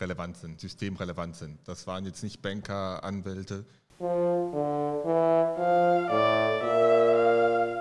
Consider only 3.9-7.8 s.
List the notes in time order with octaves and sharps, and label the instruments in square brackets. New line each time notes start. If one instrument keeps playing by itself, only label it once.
[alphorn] F3
D3
E3
[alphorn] F3 [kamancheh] F5
[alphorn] A2 [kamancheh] D5
[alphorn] A#2 [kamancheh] E5
[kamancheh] F5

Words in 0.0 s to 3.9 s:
relevant sind, systemrelevant sind. Das waren jetzt nicht Banker, Anwälte